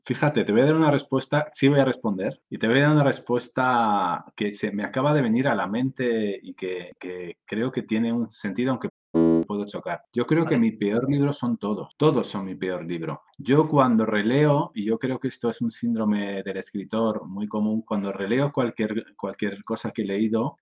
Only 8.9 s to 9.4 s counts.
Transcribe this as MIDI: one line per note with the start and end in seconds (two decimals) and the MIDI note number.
9.14 9.39 40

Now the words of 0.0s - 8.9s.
fíjate, te voy a dar una respuesta, sí voy a responder, y te voy a dar una respuesta que se me acaba de venir a la mente y que, que creo que tiene un sentido, aunque